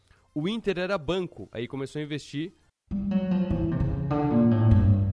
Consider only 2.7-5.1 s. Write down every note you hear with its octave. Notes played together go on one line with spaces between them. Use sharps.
G3
F#3
F3
E3
C3
C#3
D3
A#2
A2
G2